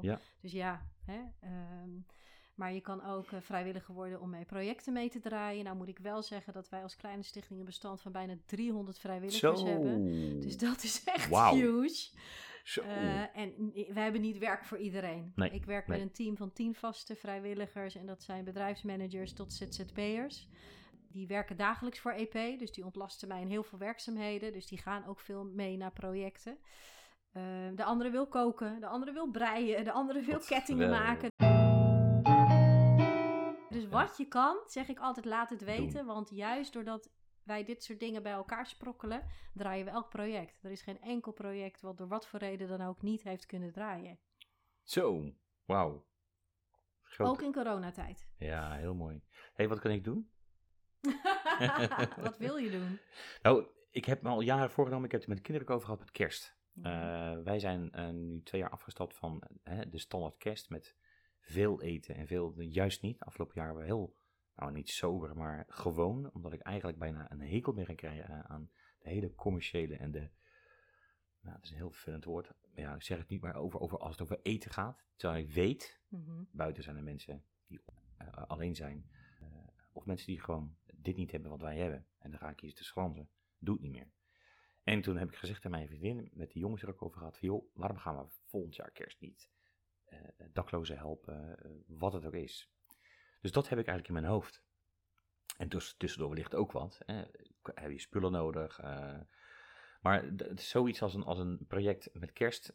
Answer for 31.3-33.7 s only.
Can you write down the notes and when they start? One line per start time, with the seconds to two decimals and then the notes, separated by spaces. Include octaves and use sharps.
31.40 F2 A#2 G#3 G4 E5
32.26 B1 E2 C3 D4 A4 G#5
32.47 B1 B2 D#4
32.99 D#4 E4 F#4 G4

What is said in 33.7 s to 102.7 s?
Dus wat je kan, zeg ik altijd, laat het weten. Want juist doordat wij dit soort dingen bij elkaar sprokkelen, draaien we elk project. Er is geen enkel project wat door wat voor reden dan ook niet heeft kunnen draaien. Zo, wauw. Groot. Ook in coronatijd. Ja, heel mooi. hey, wat kan ik doen? wat wil je doen? Nou, ik heb me al jaren voorgenomen, ik heb het met de kinderen ook over gehad met kerst. Eh, wij zijn eh, nu twee jaar afgestapt van eh, de standaard kerst met veel eten en veel, juist niet. Afgelopen jaar waren we heel, nou niet sober, maar gewoon. Omdat ik eigenlijk bijna een hekel ben gekregen eh, aan de hele commerciële en de, nou het is een heel vervelend woord. Ja, ik zeg het niet maar over, over als het over eten gaat. Terwijl ik weet, Mhm. buiten zijn er mensen die alleen zijn. of mensen die gewoon dit niet hebben wat wij hebben. En dan ga ik kiezen te schranzen. Doe het niet meer. En toen heb ik gezegd aan mijn vriendin, met de jongens er ook over gehad, van joh, waarom gaan we volgend jaar kerst niet eh, daklozen helpen, eh, wat het ook is. Dus dat heb ik eigenlijk in mijn hoofd. En tuss- tussendoor ligt ook wat. Hè. Heb je spullen nodig? eh, maar d- het is zoiets als een, als een project met kerst.